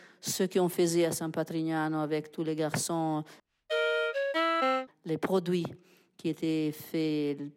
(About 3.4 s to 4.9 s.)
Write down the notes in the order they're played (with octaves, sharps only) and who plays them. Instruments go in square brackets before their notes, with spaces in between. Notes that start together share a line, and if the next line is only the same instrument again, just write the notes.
[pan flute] A#4 [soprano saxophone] D#5
[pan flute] C#5
[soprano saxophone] E4 [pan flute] E6
[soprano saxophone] C4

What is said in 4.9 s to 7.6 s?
les produits qui étaient faits.